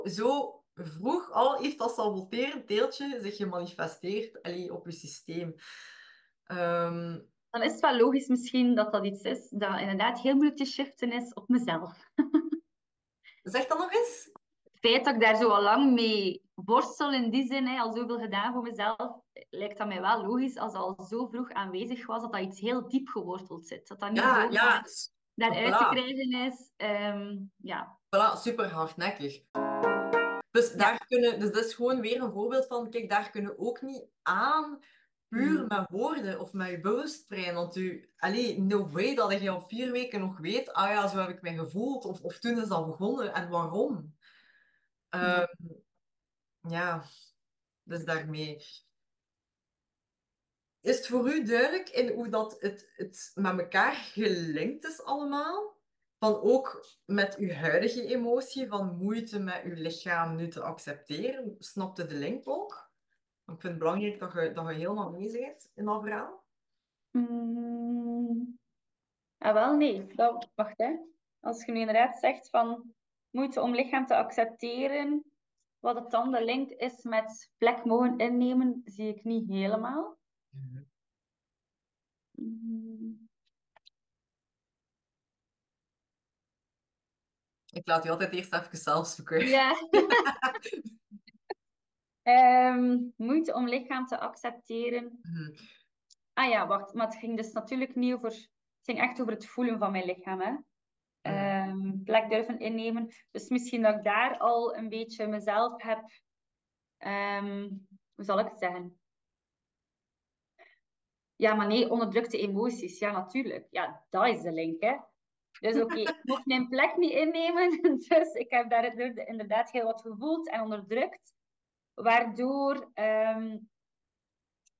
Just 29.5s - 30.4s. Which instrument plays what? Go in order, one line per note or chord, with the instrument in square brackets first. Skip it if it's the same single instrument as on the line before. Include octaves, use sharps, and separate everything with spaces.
[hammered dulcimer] C#3 G#3 E4
[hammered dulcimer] G3 [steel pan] A#4
[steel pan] A#4 [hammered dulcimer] D#5